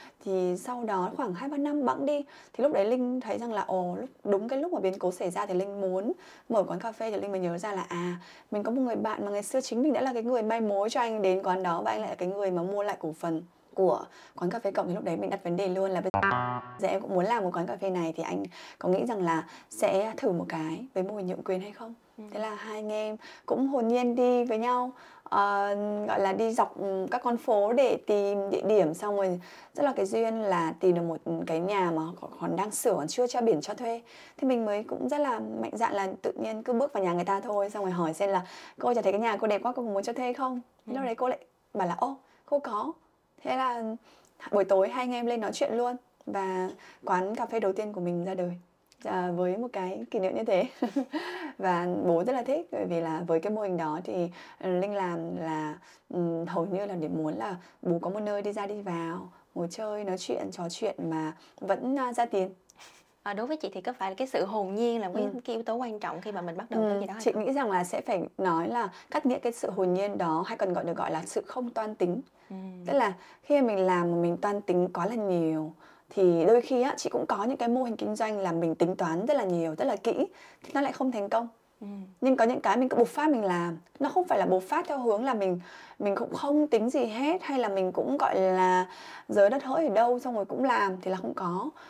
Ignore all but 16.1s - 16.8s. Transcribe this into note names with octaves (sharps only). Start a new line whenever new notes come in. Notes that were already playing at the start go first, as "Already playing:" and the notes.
G2
G3
B2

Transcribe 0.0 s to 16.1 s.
Thì sau đó khoảng hai ba năm bẵng đi thì lúc đấy linh thấy rằng là ồ lúc đúng cái lúc mà biến cố xảy ra thì linh muốn mở quán cà phê thì linh mới nhớ ra là à mình có một người bạn mà ngày xưa chính mình đã là cái người may mối cho anh đến quán đó và anh lại là cái người mà mua lại cổ phần của quán cà phê cộng thì lúc đấy mình đặt vấn đề luôn là bây